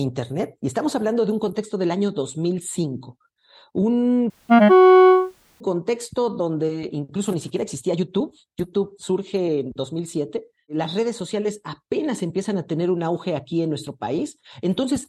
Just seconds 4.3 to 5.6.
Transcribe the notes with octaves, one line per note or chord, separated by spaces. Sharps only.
A#3
G#3
F#4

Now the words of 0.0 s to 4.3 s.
Internet, y estamos hablando de un contexto del año 2005, un